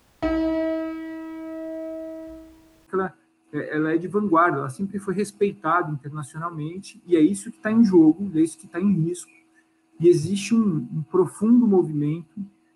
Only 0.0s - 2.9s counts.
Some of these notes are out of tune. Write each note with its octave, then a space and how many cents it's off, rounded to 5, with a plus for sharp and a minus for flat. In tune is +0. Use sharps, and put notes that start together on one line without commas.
E4 -45